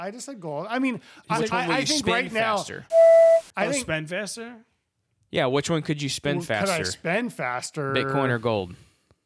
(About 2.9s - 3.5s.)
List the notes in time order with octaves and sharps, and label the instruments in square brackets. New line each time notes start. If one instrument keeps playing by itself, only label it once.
[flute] E5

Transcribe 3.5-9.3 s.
I oh, think spend faster. yeah, which one could you spend faster? could I faster? spend faster? Bitcoin or gold?